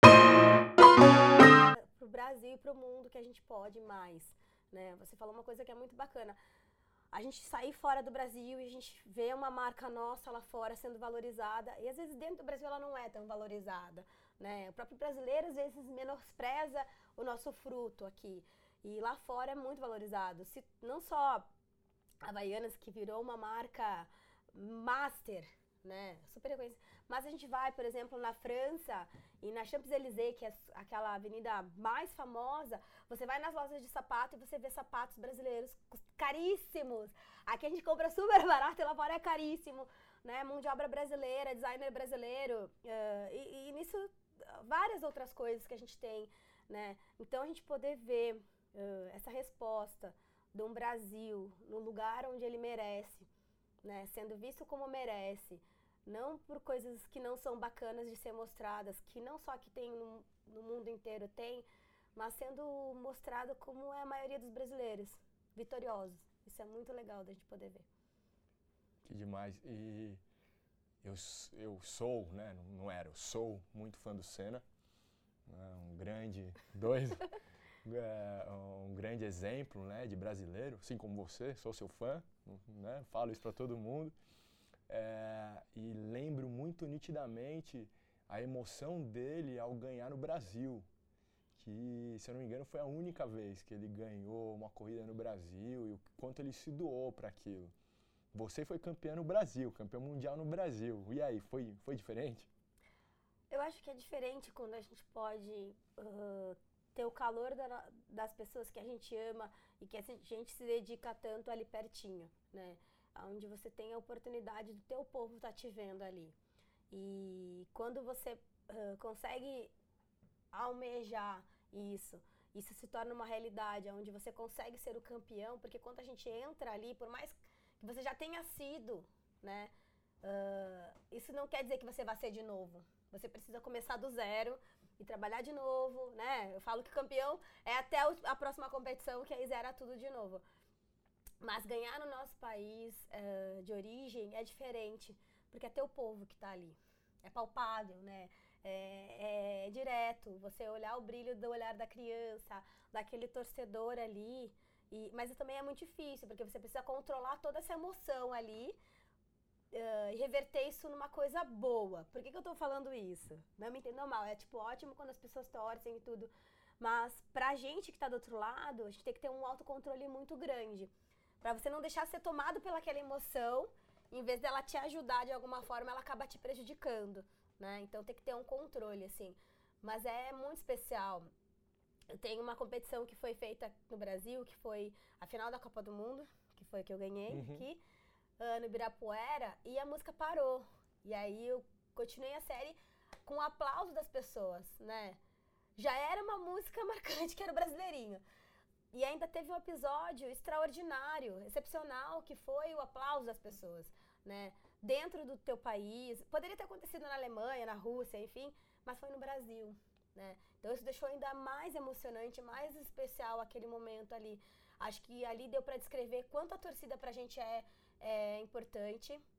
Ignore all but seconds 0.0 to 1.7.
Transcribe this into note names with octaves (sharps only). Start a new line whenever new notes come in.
A#1 A2 C5 D#5 C6 D#7
F4 B4 B5 C6
B2 C#4
D3 C4 D#6 E6 A#6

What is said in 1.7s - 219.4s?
o Brasil e para o mundo que a gente pode mais. Né? Você falou uma coisa que é muito bacana. A gente sair fora do Brasil e a gente vê uma marca nossa lá fora sendo valorizada. E às vezes dentro do Brasil ela não é tão valorizada. Né? O próprio brasileiro às vezes menospreza o nosso fruto aqui. E lá fora é muito valorizado. Se, não só a Havaianas, que virou uma marca master né? Super reconhecido. Mas a gente vai, por exemplo, na França e na Champs-Élysées, que é aquela avenida mais famosa, você vai nas lojas de sapato e você vê sapatos brasileiros caríssimos. Aqui a gente compra super barato e lá fora é caríssimo, né? Mão de obra brasileira, designer brasileiro. Uh, e, e, nisso, várias outras coisas que a gente tem, né? Então a gente poder ver uh, essa resposta de um Brasil no lugar onde ele merece né, sendo visto como merece, não por coisas que não são bacanas de ser mostradas, que não só que tem no, no mundo inteiro tem, mas sendo mostrado como é a maioria dos brasileiros, vitoriosos. Isso é muito legal da gente poder ver. Que demais. E eu, eu sou, né, não era, eu sou muito fã do Senna, né, um grande, dois, é, um grande exemplo, né, de brasileiro, assim como você, sou seu fã, né? Falo isso para todo mundo. É, e lembro muito nitidamente a emoção dele ao ganhar no Brasil. Que, se eu não me engano, foi a única vez que ele ganhou uma corrida no Brasil e o quanto ele se doou para aquilo. Você foi campeão no Brasil, campeão mundial no Brasil. E aí, foi, foi diferente? Eu acho que é diferente quando a gente pode uh, ter o calor da, das pessoas que a gente ama e que a gente se dedica tanto ali pertinho, né? Onde você tem a oportunidade do teu povo estar tá te vendo ali. E quando você uh, consegue almejar isso, isso se torna uma realidade, onde você consegue ser o campeão, porque quando a gente entra ali, por mais que você já tenha sido, né? Uh, isso não quer dizer que você vai ser de novo. Você precisa começar do zero e trabalhar de novo, né? Eu falo que campeão é até a próxima competição, que aí zera tudo de novo. Mas ganhar no nosso país uh, de origem é diferente, porque é teu povo que está ali. É palpável, né? É, é, direto. Você olhar o brilho do olhar da criança, daquele torcedor ali. E, mas também é muito difícil, porque você precisa controlar toda essa emoção ali uh, reverter isso numa coisa boa. Por que, que eu tô falando isso? Não me entendam mal, é tipo ótimo quando as pessoas torcem e tudo. Mas pra gente que tá do outro lado, a gente tem que ter um autocontrole muito grande. Pra você não deixar ser tomado pelaquela emoção, em vez dela te ajudar de alguma forma, ela acaba te prejudicando, né? Então tem que ter um controle, assim. Mas é muito especial. Eu tenho uma competição que foi feita no Brasil, que foi a final da Copa do Mundo, que foi que eu ganhei uhum. aqui uh, no Ibirapuera e a música parou. E aí eu continuei a série com o aplauso das pessoas, né? Já era uma música marcante que era o Brasileirinho. E ainda teve um episódio extraordinário, excepcional, que foi o aplauso das pessoas, né? Dentro do teu país. Poderia ter acontecido na Alemanha, na Rússia, enfim, mas foi no Brasil, né? Então isso deixou ainda mais emocionante, mais especial aquele momento ali. Acho que ali deu para descrever quanto a torcida pra gente é é importante